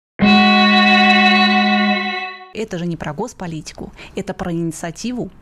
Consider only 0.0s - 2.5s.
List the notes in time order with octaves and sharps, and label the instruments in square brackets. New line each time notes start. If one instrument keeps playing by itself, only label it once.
[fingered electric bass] G#3 [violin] F#4 B6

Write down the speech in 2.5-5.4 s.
это же не про госполитику, это про инициативу